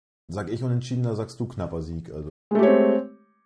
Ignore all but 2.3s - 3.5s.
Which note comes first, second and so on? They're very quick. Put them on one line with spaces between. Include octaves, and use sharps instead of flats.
G#3 A3 G4 C#5 C4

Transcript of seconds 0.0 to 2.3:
sag ich unentschieden, da sagst du knapper Sieg. Also.